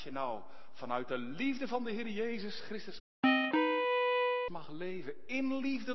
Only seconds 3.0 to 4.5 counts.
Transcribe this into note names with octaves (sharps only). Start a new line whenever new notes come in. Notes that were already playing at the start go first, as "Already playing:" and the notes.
C4 D#5
D#4 B4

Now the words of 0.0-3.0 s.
je nou vanuit de liefde van de Heer Jezus Christus